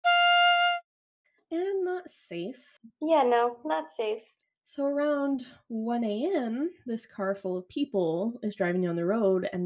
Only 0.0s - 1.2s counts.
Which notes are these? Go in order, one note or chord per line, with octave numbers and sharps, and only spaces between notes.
F5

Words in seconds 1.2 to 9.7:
And not safe. Yeah, no, not safe. So around 1 a.m., this car full of people is driving down the road and